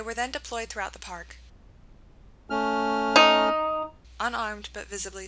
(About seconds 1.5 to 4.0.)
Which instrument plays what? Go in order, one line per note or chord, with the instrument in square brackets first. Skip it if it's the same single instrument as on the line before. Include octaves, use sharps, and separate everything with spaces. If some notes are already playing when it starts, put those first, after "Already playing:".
[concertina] A3 C#4 F6
[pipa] D#4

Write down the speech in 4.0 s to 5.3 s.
unarmed but visibly